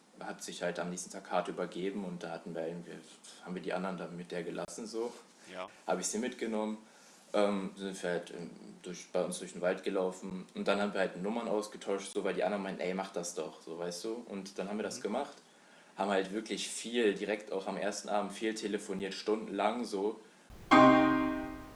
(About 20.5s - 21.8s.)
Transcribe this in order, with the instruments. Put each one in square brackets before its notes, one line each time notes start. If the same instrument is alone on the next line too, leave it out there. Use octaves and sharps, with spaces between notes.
[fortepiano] C3 D#4 G5 C6 C#6